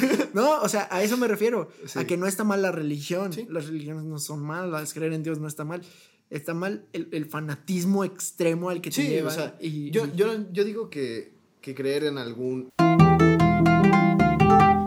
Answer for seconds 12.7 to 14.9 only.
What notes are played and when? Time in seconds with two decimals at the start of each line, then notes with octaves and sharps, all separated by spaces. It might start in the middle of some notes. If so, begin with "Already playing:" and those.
12.79 E3 F4
12.99 E2 G4
13.19 E3 A4
13.39 E1 F4
13.59 E3
13.66 F4
13.79 G3 G4
13.93 F4
13.99 E3
14.19 D2 F4
14.40 E1 G4
14.50 A4
14.59 E1 G4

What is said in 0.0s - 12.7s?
No, o sea, a eso me refiero, Sí. a que no está mal la religión. Sí. Las religiones no son malas, creer en Dios no está mal. Está mal el, el fanatismo extremo al que te Sí, lleva. o sea, y, yo, yo, yo digo que, que creer en algún.